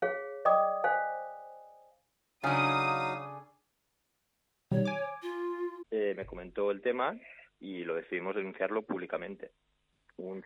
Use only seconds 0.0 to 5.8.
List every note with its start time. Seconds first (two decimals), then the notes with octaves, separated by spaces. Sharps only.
0.02 G#4 C#5 F5
0.45 D5 D#5 G5 D6 D#6
0.84 C5 F5 G#5
2.43 C#3 F#3 D4 D#4 G#4 A4 F5 D#6
4.71 B2 D#3 G3 C#5
4.85 G#5 D6
5.22 F4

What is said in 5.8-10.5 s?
eh, me comentó el tema y lo decidimos denunciarlo públicamente. Un